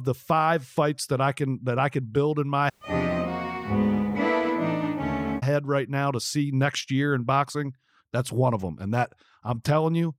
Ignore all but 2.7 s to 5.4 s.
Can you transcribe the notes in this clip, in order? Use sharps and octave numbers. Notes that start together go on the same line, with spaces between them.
E2 C3 F3 D4 G4 D#5
A#3 F#4
D2 G#2 B3
A#3 B3 D4 E4 A4 B4
A2 E3 D4 D#4
D#2 D3 A3 C#4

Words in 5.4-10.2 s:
head right now to see next year in boxing. That's one of them. And that I'm telling you,